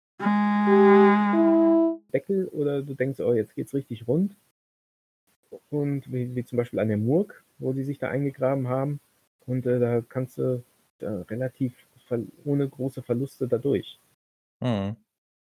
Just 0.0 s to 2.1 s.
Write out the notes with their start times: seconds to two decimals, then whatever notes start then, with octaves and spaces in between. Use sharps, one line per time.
0.21 G#3
0.68 G4
1.34 E4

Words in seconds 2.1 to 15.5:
Deckel oder du denkst, oh, jetzt geht's richtig rund. Und wie, wie zum Beispiel an der Murg, wo die sich da eingegraben haben. Und äh, da kannst du da relativ ver ohne große Verluste dadurch. Mhm.